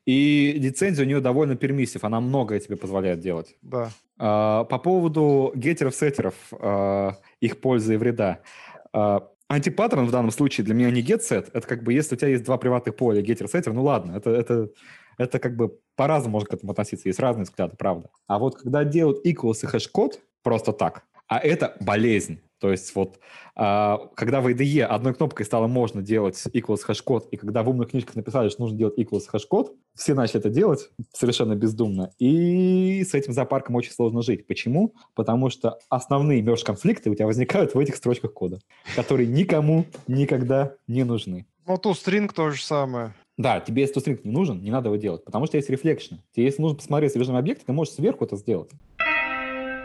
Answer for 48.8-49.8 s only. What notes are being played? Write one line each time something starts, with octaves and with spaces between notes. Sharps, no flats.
E5
D#4
E5
C4